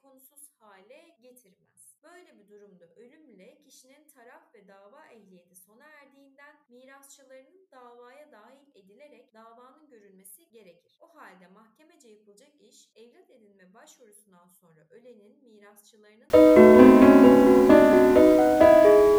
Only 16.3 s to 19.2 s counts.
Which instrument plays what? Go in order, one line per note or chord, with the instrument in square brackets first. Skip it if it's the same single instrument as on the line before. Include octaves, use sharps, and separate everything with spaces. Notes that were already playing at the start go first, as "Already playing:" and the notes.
[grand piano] D#4 [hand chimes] B4
[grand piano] A3 [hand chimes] F#4
[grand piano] B3
[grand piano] C4 [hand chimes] D#5
[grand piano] C#4 [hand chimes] F#4
[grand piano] C#4 [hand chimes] B4
[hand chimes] F#4
[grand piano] D4 [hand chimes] D#5
[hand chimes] F#4
[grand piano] D#4 [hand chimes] B4
[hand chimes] F#5
[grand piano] E4 [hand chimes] D#5
[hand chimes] G#4